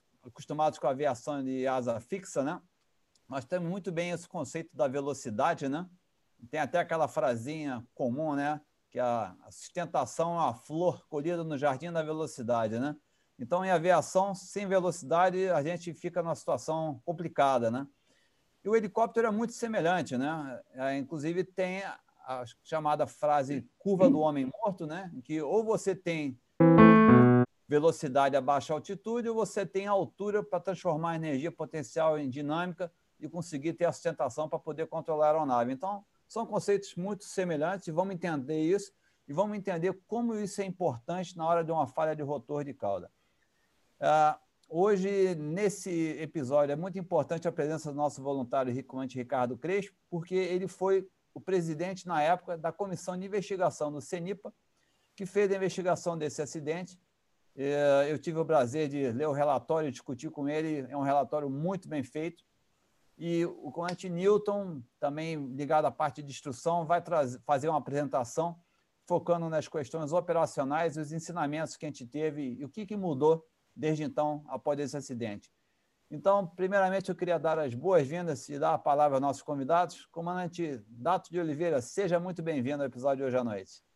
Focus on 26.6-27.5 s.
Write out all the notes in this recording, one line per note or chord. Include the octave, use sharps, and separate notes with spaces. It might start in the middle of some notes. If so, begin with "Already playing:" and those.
Already playing: E3 C4
A3
B2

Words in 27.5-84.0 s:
velocidade a baixa altitude ou você tem altura para transformar a energia potencial em dinâmica e conseguir ter a sustentação para poder controlar a aeronave. Então, são conceitos muito semelhantes e vamos entender isso e vamos entender como isso é importante na hora de uma falha de rotor de cauda. Uh, hoje, nesse episódio, é muito importante a presença do nosso voluntário comandante Ricardo Crespo, porque ele foi o presidente, na época, da comissão de investigação do CENIPA, que fez a investigação desse acidente. Uh, eu tive o prazer de ler o relatório, discutir com ele, é um relatório muito bem feito e o comandante Newton, também ligado à parte de instrução, vai trazer, fazer uma apresentação focando nas questões operacionais e os ensinamentos que a gente teve e o que, que mudou desde então, após esse acidente. Então, primeiramente, eu queria dar as boas-vindas e dar a palavra aos nossos convidados. Comandante Dato de Oliveira, seja muito bem-vindo ao episódio de hoje à noite.